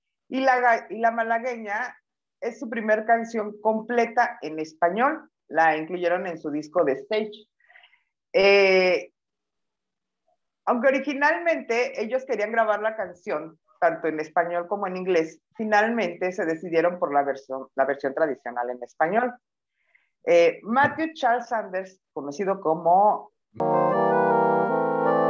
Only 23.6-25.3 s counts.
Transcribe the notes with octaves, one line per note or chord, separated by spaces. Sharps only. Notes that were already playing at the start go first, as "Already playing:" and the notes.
Already playing: D#3 F#3 A#3
C5
E3 G3 A#3 D5
B4
A#4
E3 A3 C4
D5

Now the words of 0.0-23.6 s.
y la, y la malagueña es su primer canción completa en español. La incluyeron en su disco de Stage. Eh, aunque originalmente ellos querían grabar la canción tanto en español como en inglés, finalmente se decidieron por la versión, la versión tradicional en español. Eh, Matthew Charles Sanders, conocido como